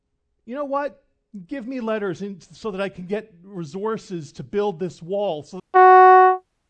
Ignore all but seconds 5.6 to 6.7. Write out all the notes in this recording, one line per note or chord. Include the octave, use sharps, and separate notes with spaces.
F#4